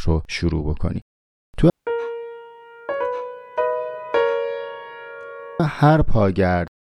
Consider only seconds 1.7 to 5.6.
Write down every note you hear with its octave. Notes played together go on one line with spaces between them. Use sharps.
A#4
C#5
B4
B4 D#5
A#4 C#5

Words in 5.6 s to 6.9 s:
هر پاگرد